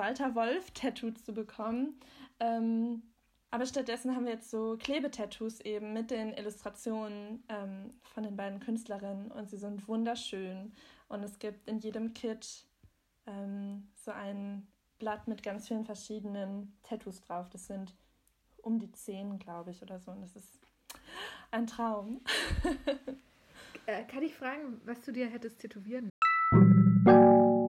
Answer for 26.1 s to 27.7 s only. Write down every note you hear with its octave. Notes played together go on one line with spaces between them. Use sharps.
E6 B6
A#2 E3 F#3 G3
A#3 F#4 D5 G5 G#5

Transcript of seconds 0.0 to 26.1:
Walter Wolf-Tattoo zu bekommen. Ähm, aber stattdessen haben wir jetzt so Klebetattoos eben mit den Illustrationen ähm, von den beiden Künstlerinnen und sie sind wunderschön. Und es gibt in jedem Kit ähm, so ein Blatt mit ganz vielen verschiedenen Tattoos drauf. Das sind um die zehn, glaube ich, oder so. Und das ist ein Traum. Äh, kann ich fragen, was du dir hättest tätowieren